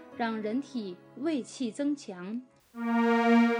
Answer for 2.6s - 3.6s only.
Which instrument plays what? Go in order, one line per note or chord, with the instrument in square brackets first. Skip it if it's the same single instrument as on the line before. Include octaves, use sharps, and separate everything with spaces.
[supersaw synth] A#3 A#4